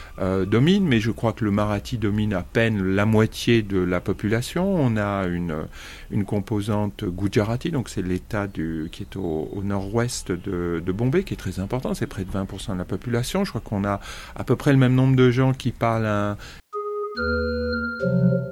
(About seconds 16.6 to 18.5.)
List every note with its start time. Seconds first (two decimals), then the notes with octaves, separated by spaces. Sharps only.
16.74 G#4
17.17 D#2 B4 F6
18.02 C3 F3 F#3